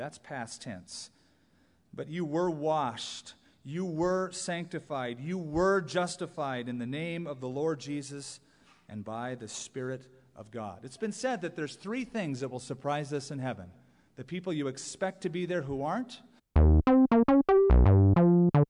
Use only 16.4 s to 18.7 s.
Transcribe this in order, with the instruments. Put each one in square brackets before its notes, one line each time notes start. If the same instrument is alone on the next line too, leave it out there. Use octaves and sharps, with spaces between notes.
[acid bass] D#2
C4
A#3
C#4
G4
B1
G2
F3
D3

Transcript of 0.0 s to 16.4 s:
That's past tense. But you were washed, you were sanctified, you were justified in the name of the Lord Jesus and by the Spirit of God. It's been said that there's three things that will surprise us in heaven the people you expect to be there who aren't,